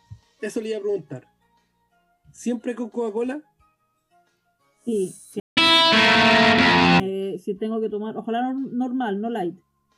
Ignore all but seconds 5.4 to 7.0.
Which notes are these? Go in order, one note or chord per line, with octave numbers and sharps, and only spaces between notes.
E4
A3 A#3
F2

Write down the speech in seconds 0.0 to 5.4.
Eso le iba a preguntar. ¿Siempre con Coca-Cola? Sí, Sí.